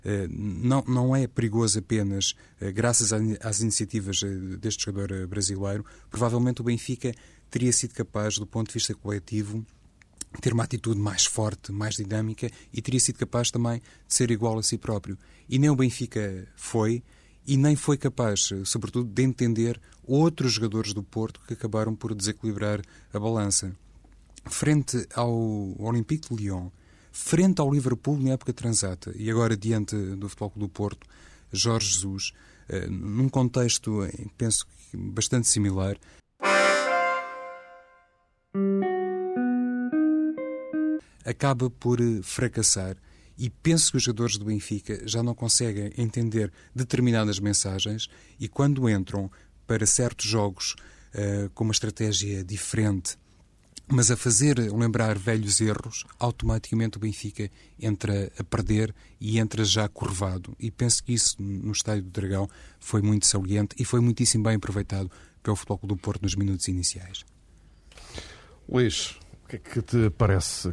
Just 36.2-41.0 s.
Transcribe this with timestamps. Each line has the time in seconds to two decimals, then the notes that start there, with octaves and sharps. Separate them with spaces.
36.43 A2 F3 G3 C4 D4
36.86 C5 F5
38.55 G3
38.82 F#4
39.36 B3
39.92 D#4
40.38 C5
40.73 D#4